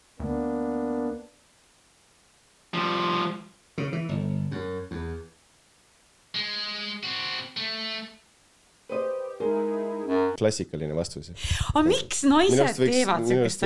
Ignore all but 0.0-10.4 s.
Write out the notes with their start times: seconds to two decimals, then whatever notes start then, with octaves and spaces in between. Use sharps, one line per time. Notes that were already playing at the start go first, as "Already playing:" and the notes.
0.20 D2 A#3 B3 D4
2.74 F3 G3
3.78 C#3
3.93 E3
4.09 G1
4.51 F#2
4.91 E2
6.35 G#3
7.03 C4 F#4
7.57 A3
8.89 G4 B4 C5 D#5
9.40 G#3 D#4 E4 G#4 A#4
10.04 F#2